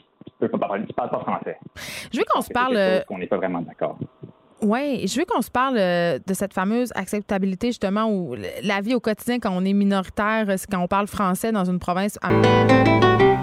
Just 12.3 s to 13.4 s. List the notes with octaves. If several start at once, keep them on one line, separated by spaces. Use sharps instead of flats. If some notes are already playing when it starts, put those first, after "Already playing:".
Already playing: A2 E3 G3
B3
C4
E4
F#4
C3 G3 G4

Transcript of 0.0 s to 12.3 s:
tu ne parles pas français. Je veux qu'on se parle. Euh, on n'est pas vraiment d'accord. Oui, je veux qu'on se parle euh, de cette fameuse acceptabilité, justement, où la vie au quotidien, quand on est minoritaire, c'est quand on parle français dans une province à